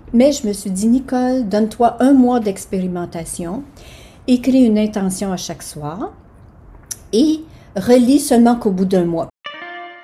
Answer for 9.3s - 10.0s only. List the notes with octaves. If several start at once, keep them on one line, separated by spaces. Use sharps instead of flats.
D5
D#4
F4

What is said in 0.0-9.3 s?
Mais je me suis dit, Nicole, donne-toi un mois d'expérimentation, écris une intention à chaque soir et relis seulement qu'au bout d'un mois.